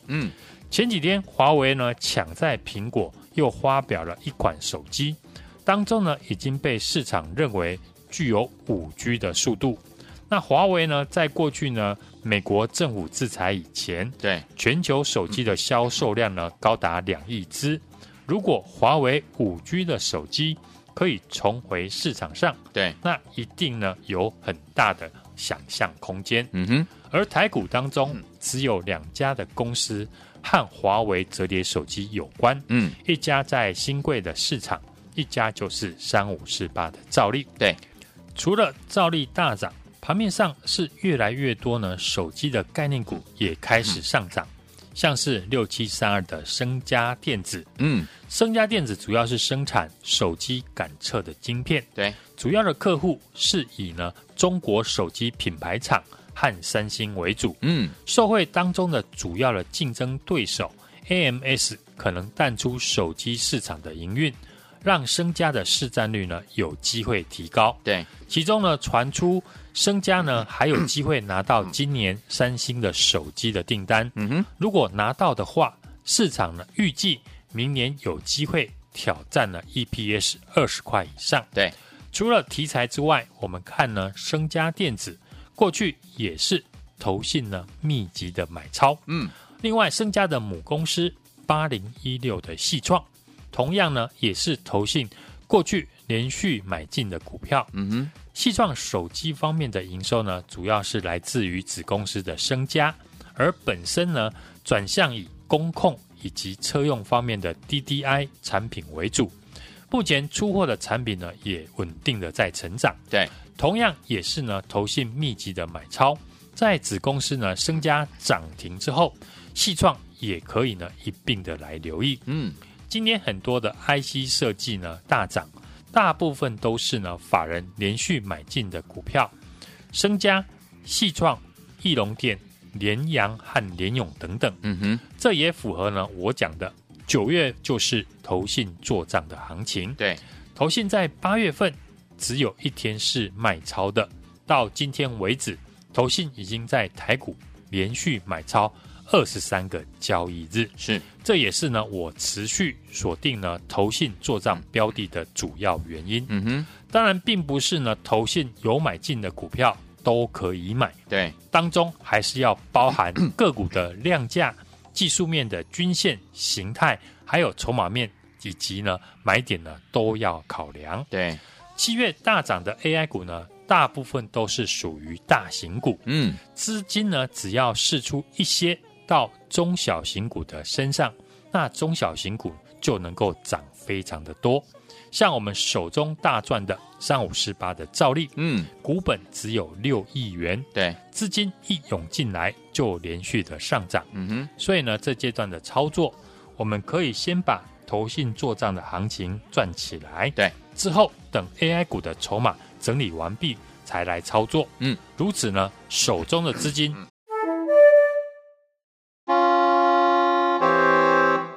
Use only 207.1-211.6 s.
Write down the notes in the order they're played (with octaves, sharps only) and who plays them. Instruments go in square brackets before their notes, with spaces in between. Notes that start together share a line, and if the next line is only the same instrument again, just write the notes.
[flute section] A4
E4
D5
D5
[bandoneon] C#4 F4
E3 C4 G4 C5 C#5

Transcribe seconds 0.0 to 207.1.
嗯，前几天华为呢抢在苹果又发表了一款手机，当中呢已经被市场认为 具有五 G 的速度。那华为呢，在过去呢，美国政府制裁以前，对全球手机的销售量呢，高达两亿只。如果华为五 G 的手机 可以重回市场上，对，那一定呢有很大的想象空间。嗯哼，而台股当中只有两家的公司和华为折叠手机有关，嗯，一家在新贵的市场，一家就是三五四八的兆利。对，除了照例大涨。盘面上是越来越多呢，手机的概念股也开始上涨，像是六七三二的升家电子，嗯，升家电子主要是生产手机感测的晶片，对，主要的客户是以呢中国手机品牌厂和三星为主，嗯，受惠当中的主要的竞争对手 AMS 可能淡出手机市场的营运，让升家的市占率呢有机会提高。对，其中呢传出升家呢还有机会拿到今年三星的手机的订单。嗯哼，如果拿到的话，市场呢预计 明年有机会挑战了 EPS 二十块以上。对，除了题材之外，我们看呢升家电子过去也是投信呢密集的买超。嗯，另外升家的母公司。八零一六的矽创，同样呢也是投信过去连续买进的股票。嗯哼，细创手机方面的营收呢，主要是来自于子公司的升家，而本身呢 转向以工控以及车用方面的 DDI 产品为主。目前出货的产品呢也稳定的在成长。对，同样也是呢投信密集的买超，在子公司呢升加涨停之后，细创。也可以呢一并的来留意。嗯，今天很多的 IC 设计呢大涨，大部分都是呢法人连续买进的股票，升家、细创、翼龙电、联阳和联勇等等。嗯哼，这也符合呢我讲的九月就是投信做账的行情。对，投信在八月份只有一天是卖超的，到今天为止，投信已经在台股连续买超。二十三个交易日。是，这也是呢我持续锁定呢投信做账标的的主要原因。嗯哼，当然并不是呢投信有买进的股票都可以买，对，当中还是要包含个股的量价、技术面的均线形态，还有筹码面以及呢买点呢都要考量。对，七月大涨的 AI 股呢，大部分都是属于大型股，嗯，资金呢只要释出一些。到中小型股的身上，那中小型股就能够涨非常的多。像我们手中大赚的三五四八的兆利，嗯，股本只有六亿元，对，资金一涌进来就连续的上涨，嗯哼。所以呢，这阶段的操作，我们可以先把投信做账的行情赚起来，对，之后等 AI 股的筹码整理完毕才来操作，嗯，如此呢，手中的资金。